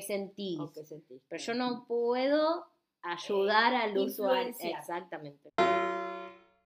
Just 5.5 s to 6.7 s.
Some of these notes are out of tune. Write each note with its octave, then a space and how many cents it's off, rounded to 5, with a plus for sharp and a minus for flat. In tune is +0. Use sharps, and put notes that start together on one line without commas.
F#3 +25 F4 -25 A4 +0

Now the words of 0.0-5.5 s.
sentís. O qué sentís. Pero yo no puedo ayudar al usuario. Exactamente,